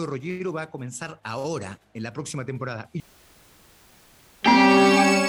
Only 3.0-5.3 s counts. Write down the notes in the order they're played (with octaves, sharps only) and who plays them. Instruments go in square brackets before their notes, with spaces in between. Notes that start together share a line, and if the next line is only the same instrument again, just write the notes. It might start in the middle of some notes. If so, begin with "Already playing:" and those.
[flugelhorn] G3 [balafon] A#3 C4 [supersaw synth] C#4 C#7 E7 [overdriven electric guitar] G4